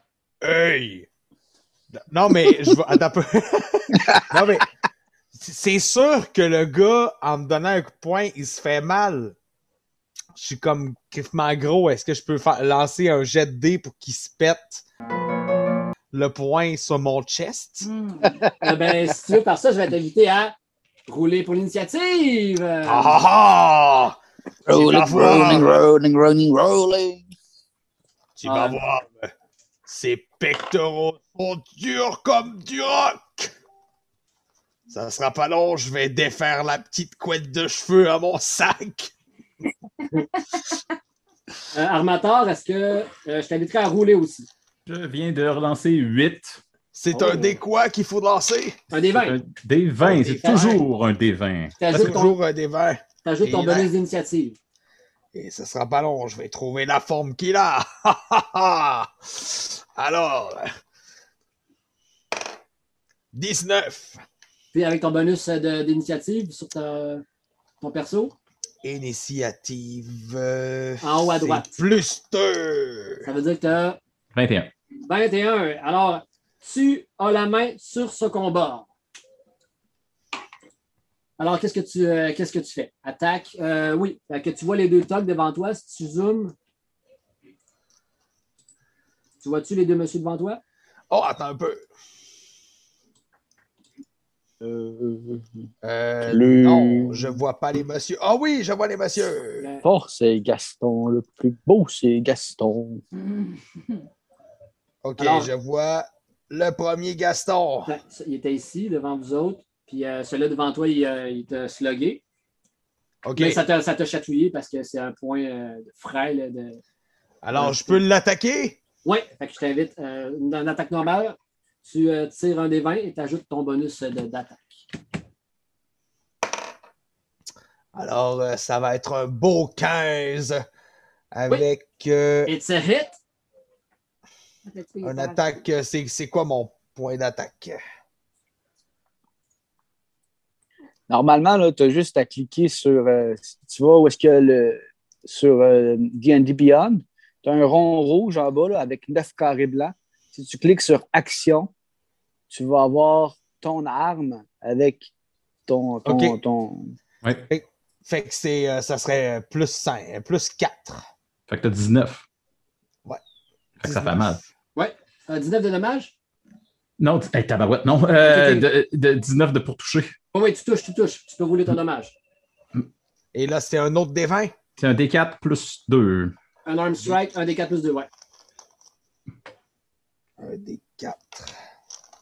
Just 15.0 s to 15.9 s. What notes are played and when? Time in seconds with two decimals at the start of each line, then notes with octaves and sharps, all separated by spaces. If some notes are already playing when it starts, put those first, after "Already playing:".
Already playing: A#2
15.10 F3 B4
15.28 A#2 C#5
15.47 F3 C#5
15.66 A#2 D5